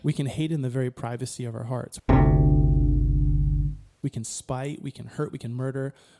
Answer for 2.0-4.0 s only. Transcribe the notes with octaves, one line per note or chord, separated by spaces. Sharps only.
G1 D2 C3